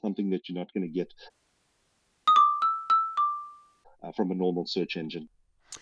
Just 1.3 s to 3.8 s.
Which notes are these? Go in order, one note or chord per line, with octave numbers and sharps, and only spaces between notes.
D#6
D6
E6
E6
D6